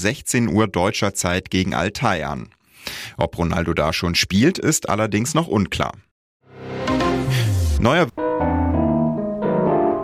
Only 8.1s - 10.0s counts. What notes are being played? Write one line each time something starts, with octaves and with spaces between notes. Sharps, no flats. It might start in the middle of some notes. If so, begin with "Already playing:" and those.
D#4 B4
E2 C4 D4 F#5
D#3 A#3 D#4 E4
G#3
D#3 F#3 G#3 A3 A#4 B4
A3 D4 F4 G4 G#4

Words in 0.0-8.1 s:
16 Uhr deutscher Zeit gegen Altay an. Ob Ronaldo da schon spielt, ist allerdings noch unklar. Neuer